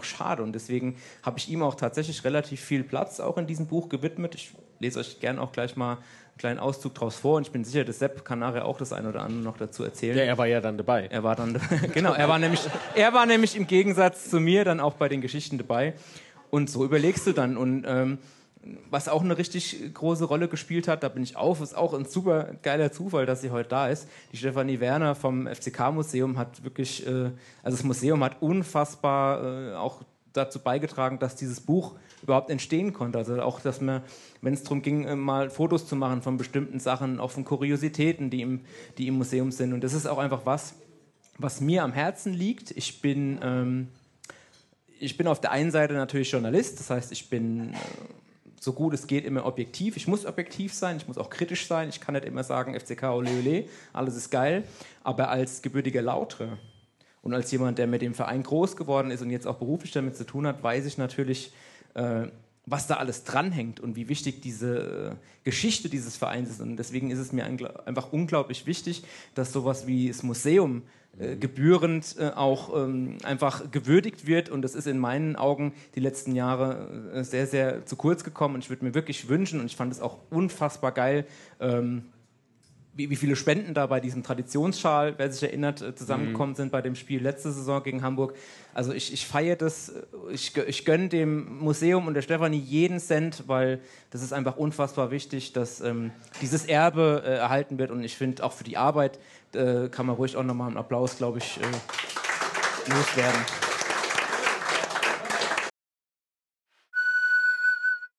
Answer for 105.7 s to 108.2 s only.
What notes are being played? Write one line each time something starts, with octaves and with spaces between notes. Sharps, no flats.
F#6